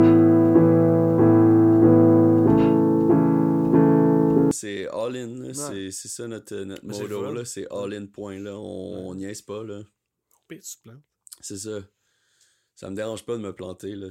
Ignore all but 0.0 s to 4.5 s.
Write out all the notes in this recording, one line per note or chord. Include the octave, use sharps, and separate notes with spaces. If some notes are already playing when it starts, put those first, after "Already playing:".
Already playing: A2 E3 B3 E4
A2 E3 B3 E4
A2 E3 B3 E4
A2 E3 B3 E4
C#3 E3 A3
C#3 E3 A3
C#3 E3 A3
C#3